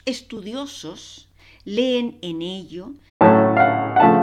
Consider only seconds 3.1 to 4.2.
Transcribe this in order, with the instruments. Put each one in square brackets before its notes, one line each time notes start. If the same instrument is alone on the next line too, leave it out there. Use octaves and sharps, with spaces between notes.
[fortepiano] A2 F#3 A3 C#4 A5
F5
F#5
F#5
C#3 F3 A3 A5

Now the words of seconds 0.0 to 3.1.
estudiosos leen en ello